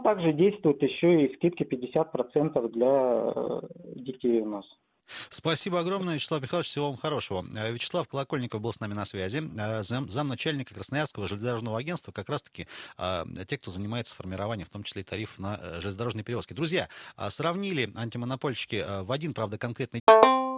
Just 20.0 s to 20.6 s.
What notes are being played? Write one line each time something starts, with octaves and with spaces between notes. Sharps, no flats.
A3
C4